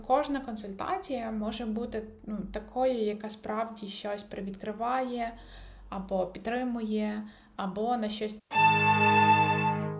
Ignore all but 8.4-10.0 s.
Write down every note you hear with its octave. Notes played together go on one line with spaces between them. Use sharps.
G#2 D#3 G#3 A5